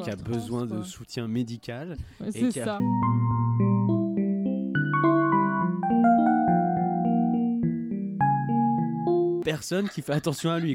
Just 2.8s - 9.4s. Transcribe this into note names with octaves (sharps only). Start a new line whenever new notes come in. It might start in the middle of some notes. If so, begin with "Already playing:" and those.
Already playing: A#2 G3 B3 A#5
A#2 C6
A#2
G3
E4
G3
C4
D3 F#6
C#6
E4 C6
G3 B5
F3
G5
A#3
F5
D#4
F#5
F3 G5
F3
A#3
A#3
E3
G3
C#3 G#5
A#3
E3
F4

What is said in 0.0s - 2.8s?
qui a besoin de soutien médical Ouais, et c'est qui a ça.